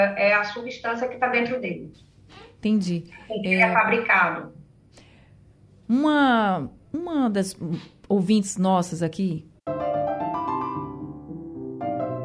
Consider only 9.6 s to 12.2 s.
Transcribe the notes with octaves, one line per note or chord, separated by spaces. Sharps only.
D2 C5 E5
D5 F5
D2 D5 F5
E5 G5
E3 F5 A5
B5 D6
C3 A5 C6
B5 D6
D2
D2
E3
C3
B1 D5 F5
C5 E5
B2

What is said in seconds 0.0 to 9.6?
é, é a substância que está dentro dele. Entendi. O que é, é fabricado. Uma, uma das ouvintes nossas aqui